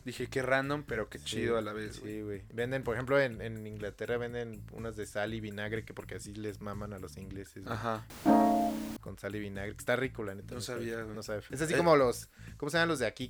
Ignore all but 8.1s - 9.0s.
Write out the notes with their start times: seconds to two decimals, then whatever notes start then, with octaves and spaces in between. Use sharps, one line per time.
8.26 A3 C#4 D#4 F5